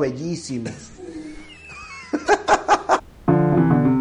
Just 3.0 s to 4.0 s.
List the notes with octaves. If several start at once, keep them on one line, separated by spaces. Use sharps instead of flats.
D3 F3
F3
C3 E3
B2 D3
C3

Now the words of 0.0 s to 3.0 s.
bellísimos.